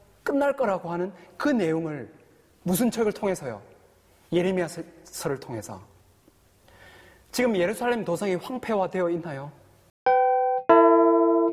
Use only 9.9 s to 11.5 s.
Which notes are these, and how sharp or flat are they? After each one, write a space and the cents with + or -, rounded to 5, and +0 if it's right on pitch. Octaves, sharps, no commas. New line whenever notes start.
B4 +30 G5 -25
E4 +30 A4 +45 E5 -5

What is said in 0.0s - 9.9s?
끝날 거라고 하는 그 내용을 무슨 책을 통해서요? 예레미야서를 통해서. 지금 예루살렘 도성이 황폐화되어 있나요?